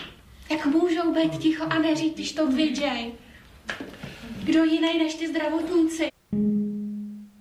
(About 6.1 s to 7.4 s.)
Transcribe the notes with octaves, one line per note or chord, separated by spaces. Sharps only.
G#3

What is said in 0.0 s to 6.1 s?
Jak můžou být ticho a neříct, když to viděj? Kdo jiný než ty zdravotníci,